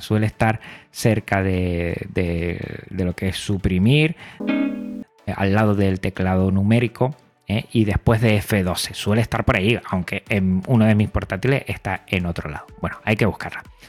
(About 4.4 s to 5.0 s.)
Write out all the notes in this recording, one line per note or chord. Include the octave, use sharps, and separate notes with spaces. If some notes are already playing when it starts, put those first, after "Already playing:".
Already playing: G#3 B3 D4
C#4 D#4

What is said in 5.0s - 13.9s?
al lado del teclado numérico ¿eh? y después de F12. Suele estar por ahí, aunque en uno de mis portátiles está en otro lado. Bueno, hay que buscarla.